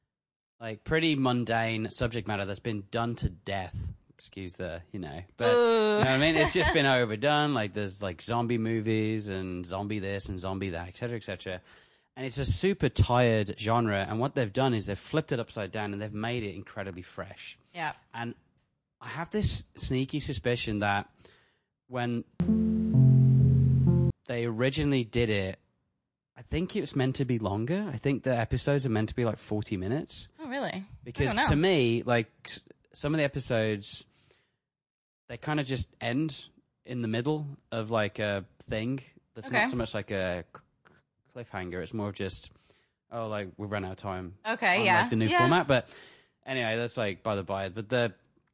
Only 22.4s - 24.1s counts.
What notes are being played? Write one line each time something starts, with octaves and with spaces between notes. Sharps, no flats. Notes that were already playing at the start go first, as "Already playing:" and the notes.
Already playing: E2 F3
A3
C3
E2
F3